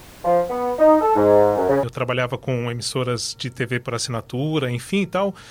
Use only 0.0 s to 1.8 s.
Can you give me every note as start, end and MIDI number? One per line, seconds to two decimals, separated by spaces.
0.25 0.40 53
0.49 0.72 59
0.79 0.97 63
1.01 1.14 69
1.15 1.55 44
1.57 1.66 42
1.69 1.78 49